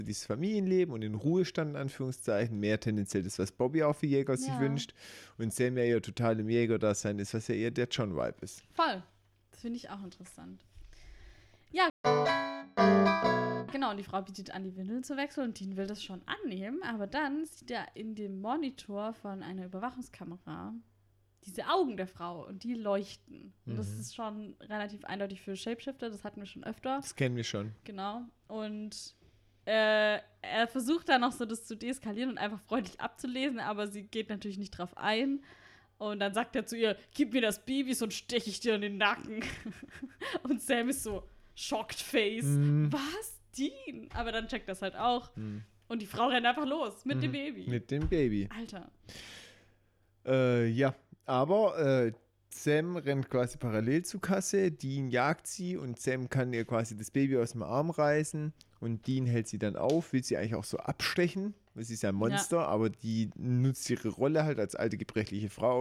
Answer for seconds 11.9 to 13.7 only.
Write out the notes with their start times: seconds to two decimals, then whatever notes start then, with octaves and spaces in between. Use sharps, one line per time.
12.05 D3 B3 A4
12.25 C#4 E5 G5 G#5 B5 C#6
12.78 G2 G3 A3 G4 G#4
13.06 E4 G5 D6 D#6
13.23 B1 E4 C#5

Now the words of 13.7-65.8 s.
genau. Und die Frau bietet an, die Windeln zu wechseln und Dean will das schon annehmen. Aber dann sieht er in dem Monitor von einer Überwachungskamera diese Augen der Frau und die leuchten. Und das ist schon relativ eindeutig für Shapeshifter. Das hatten wir schon öfter. Das kennen wir schon. Genau. Und äh, er versucht dann noch so das zu deeskalieren und einfach freundlich abzulesen, aber sie geht natürlich nicht drauf ein. Und dann sagt er zu ihr, gib mir das Baby, sonst steche ich dir in den Nacken. und Sam ist so, shocked face. Was? Dean? Aber dann checkt das halt auch. Und die Frau rennt einfach los mit dem Baby. Mit dem Baby. Alter. Äh, ja, aber äh, Sam rennt quasi parallel zur Kasse, Dean jagt sie und Sam kann ihr quasi das Baby aus dem Arm reißen und Dean hält sie dann auf, will sie eigentlich auch so abstechen, sie ist ja ein Monster, aber die nutzt ihre Rolle halt als alte gebrechliche Frau